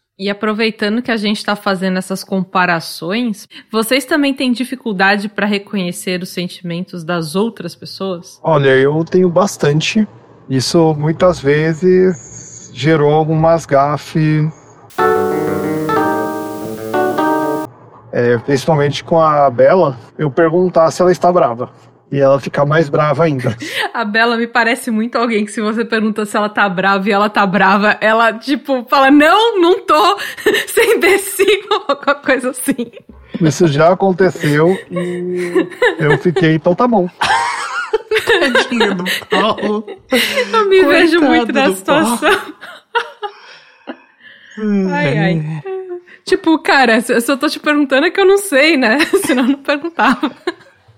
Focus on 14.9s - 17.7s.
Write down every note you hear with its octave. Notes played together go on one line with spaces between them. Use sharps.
G2 F#4 A4
G2
D#3
G2
D#3
G2
A4
A2 D#4 G4
A2
A2
A2
A2
A2
D3 D4 F#4
D3
D#4 G4
D3
D3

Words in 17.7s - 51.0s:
é, principalmente com a Bela, eu perguntar se ela está brava. E ela fica mais brava ainda. A Bela me parece muito alguém que se você pergunta se ela tá brava e ela tá brava, ela, tipo, fala, não, não tô, imbecil, alguma coisa assim. Isso já aconteceu e eu fiquei, então tá bom. Tadinho do Paulo. Me Coitado vejo muito nessa situação. ai, ai. Tipo, cara, se eu tô te perguntando é que eu não sei, né? Senão eu não perguntava.